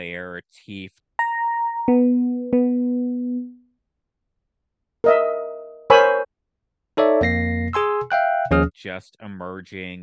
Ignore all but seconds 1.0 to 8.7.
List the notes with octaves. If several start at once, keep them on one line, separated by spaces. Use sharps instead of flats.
A#5
B3
B3
A#4 D#5 E5
A#4 C5 C#5 G#5 B5 E6
D#4 A4 C#5 D5 E5
F2 A#3 A#6 C7
G#4 G#5 C6 E6
E5 F5 G5 F#6
D#2 F3 C#4 G#4 D#6 F6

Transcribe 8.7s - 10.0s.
just emerging